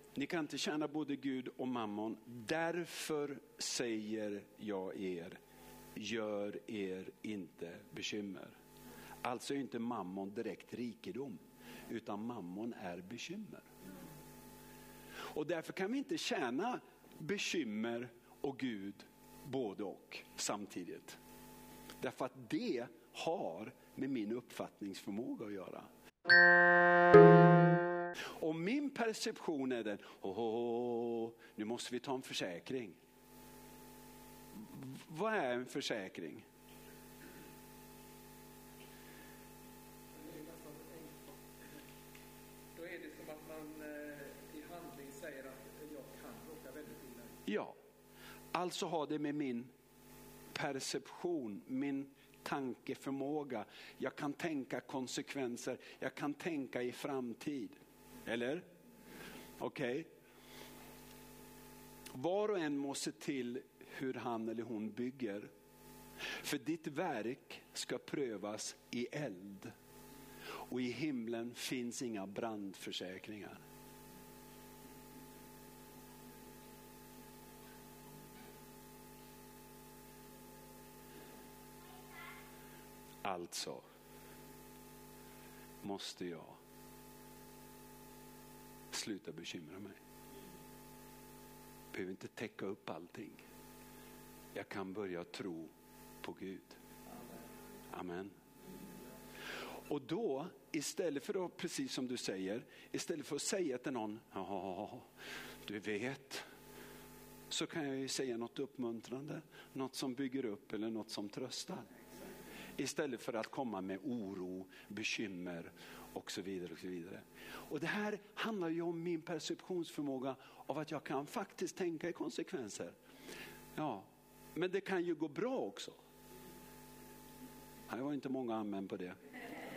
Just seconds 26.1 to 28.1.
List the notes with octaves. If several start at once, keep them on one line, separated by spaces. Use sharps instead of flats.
F3 G6 A6 A#6
E3 G#4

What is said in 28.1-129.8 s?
Om min perception är den, åh, nu måste vi ta en försäkring. Vad är en försäkring? Då är det som att man eh, i handling säger att jag kan råka väldigt illa Ja, alltså har det med min perception, min tankeförmåga. Jag kan tänka konsekvenser, jag kan tänka i framtid. Eller? Okej? Okay. Var och en måste till hur han eller hon bygger. För ditt verk ska prövas i eld. Och i himlen finns inga brandförsäkringar. Alltså måste jag sluta bekymra mig. Behöver inte täcka upp allting. Jag kan börja tro på Gud. Amen. Och då, istället för att, precis som du säger, istället för att säga till någon, ja, du vet, så kan jag ju säga något uppmuntrande, något som bygger upp eller något som tröstar. Istället för att komma med oro, bekymmer och så vidare. Och så vidare. Och det här handlar ju om min perceptionsförmåga av att jag kan faktiskt tänka i konsekvenser. Ja, men det kan ju gå bra också. Det var inte många amen på det.